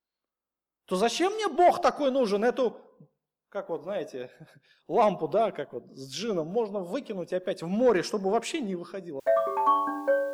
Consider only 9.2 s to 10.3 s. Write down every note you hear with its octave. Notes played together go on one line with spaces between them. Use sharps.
C#5 E5
D6
G4
A5
D4 C#6
D4
C#5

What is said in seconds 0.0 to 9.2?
то зачем мне Бог такой нужен? Эту как вот, знаете, лампу, да, как вот с джином, можно выкинуть опять в море, чтобы вообще не выходил